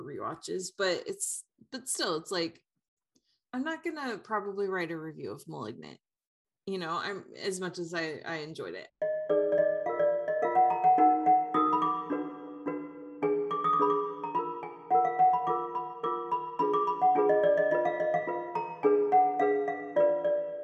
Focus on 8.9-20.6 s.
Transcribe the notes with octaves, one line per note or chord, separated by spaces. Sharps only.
D#5
D#4 G#4 B4 D5
D5
D#5
F4 A#4 F5
D5
D#5
F4 A#4 F5
F#5
A#5
F#5
D#4 F#4 A#4 F#5
F#5
D#4 F#4 A#4 D#6
B5
D6
D4 F#4 B4
D4 F#4 B4
D4 G#4 B4 G#5
D6
D#6
D6
D4 G#4 B4 B5
D6
A#5
F4 A#4 B5
G#5
F4 A#4 F#5
F5
F#5
B5
F4 A#4 D6
B5
F4 A#4 D6
B5
D4 F4 G#4 B4 B5
D6
B5
F#5
D4 F4 G#4 B4 G#5
D#5
D5
D#5
F4 B4 D#5
F5
D#5
F5
F4 B4
A#5
D4 G#4 B4 G#5
F#5
D4 G#4 B4 F5
F5
F4 B4 D5
D5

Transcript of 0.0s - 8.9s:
rewatches, but it's but still it's like I'm not going to probably write a review of Malignant you know i'm as much as i i enjoyed it.